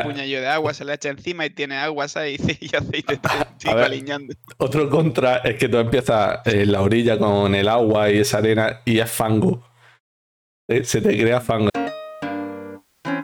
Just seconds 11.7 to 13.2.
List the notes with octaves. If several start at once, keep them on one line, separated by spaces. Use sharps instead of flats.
G#2 A#3 C#4
D#5
G2 A#3 D4
E3 C4 C#4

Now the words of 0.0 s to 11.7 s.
un puñallo de agua, se le echa encima y tiene agua, ¿sabes? Y, aceite aliñando. Otro contra es que tú empiezas en la orilla con el agua y esa arena y es fango. Eh, Se te crea fango.